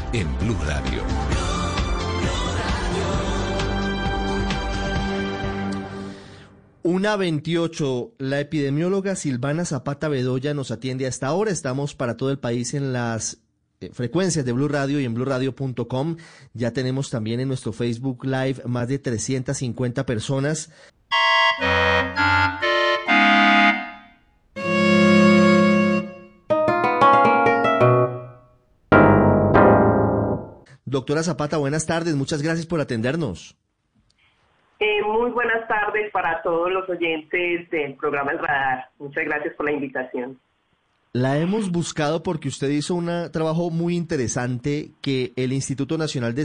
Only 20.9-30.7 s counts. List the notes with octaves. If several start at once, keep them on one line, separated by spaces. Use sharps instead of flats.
E5 A#5 C6 C#6 G#6
F2 F#3 B4 D#5
F#2 D4 F6 G#6
F4 A4 D5 D#5
G#3 B3 C#4 D#4 F5
G#2 F3 C#5
D#4
F4
B3
C#4
F5
A#3
A#4
E5
B2
G1 G#2 D#3 E4 A#4
A1 E2 G#2 F3 G3 D#5